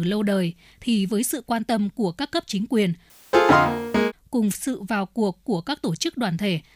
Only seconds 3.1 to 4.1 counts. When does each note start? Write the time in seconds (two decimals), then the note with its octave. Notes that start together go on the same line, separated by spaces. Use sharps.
3.33 F4 G#4 A4 C5
3.49 F2 D3 D#5 F5 C6
3.66 A#3
3.94 G#3 A#3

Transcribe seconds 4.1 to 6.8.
cùng sự vào cuộc của các tổ chức đoàn thể